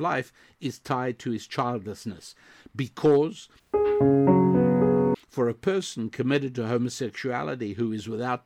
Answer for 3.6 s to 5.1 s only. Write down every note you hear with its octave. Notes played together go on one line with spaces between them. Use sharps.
G#4
C#3
F#3
B3
G#4